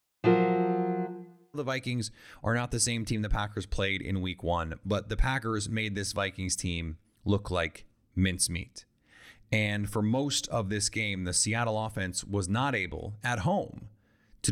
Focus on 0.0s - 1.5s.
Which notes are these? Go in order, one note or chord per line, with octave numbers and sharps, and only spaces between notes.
F3 F#3 F4 A#4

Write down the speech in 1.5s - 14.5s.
the Vikings are not the same team the Packers played in week one, but the Packers made this Vikings team look like mincemeat. And for most of this game, the Seattle offense was not able at home to